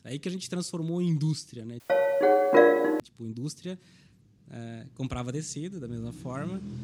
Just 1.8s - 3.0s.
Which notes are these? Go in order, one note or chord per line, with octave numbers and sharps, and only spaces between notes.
A#4 C#5 F5 A5
D#4 G#4 C#5 F#5
D4 F4 A#4 D5 F5
D#4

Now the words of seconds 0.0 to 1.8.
Aí que a gente transformou em indústria, né?